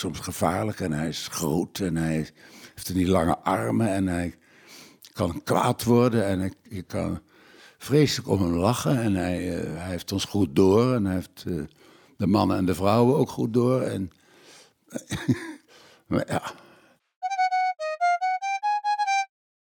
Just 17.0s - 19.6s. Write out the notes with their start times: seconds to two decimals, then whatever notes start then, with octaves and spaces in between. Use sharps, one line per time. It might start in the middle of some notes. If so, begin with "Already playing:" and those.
17.22 F#5
17.29 G5
17.37 F#5
17.50 F#5
17.79 D#5
18.00 F5
18.21 F#5
18.41 G5
18.62 G#5
18.83 G#5
18.97 G#5
19.06 G5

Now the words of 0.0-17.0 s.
soms gevaarlijk en hij is groot en hij heeft die lange armen en hij kan kwaad worden en hij, je kan vreselijk om hem lachen en hij, eh, hij heeft ons goed door en hij heeft eh, de mannen en de vrouwen ook goed door. En, maar ja,